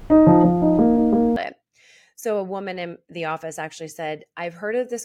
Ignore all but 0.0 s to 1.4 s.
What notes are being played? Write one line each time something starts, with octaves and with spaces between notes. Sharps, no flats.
D#4
F3
F3
D#4
A#3
D#4
A#3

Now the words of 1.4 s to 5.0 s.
it. So a woman in the office actually said, I've heard of this